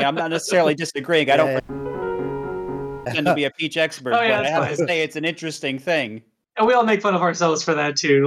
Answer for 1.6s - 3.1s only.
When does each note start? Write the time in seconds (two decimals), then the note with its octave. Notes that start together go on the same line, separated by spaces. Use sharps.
1.69 C#3
1.86 B4
1.94 F#3
2.02 A#4
2.19 C#3
2.43 F#3
2.68 C#3